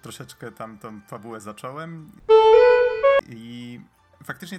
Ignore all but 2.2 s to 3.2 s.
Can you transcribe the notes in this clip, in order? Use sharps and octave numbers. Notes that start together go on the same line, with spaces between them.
A4
B4
C#5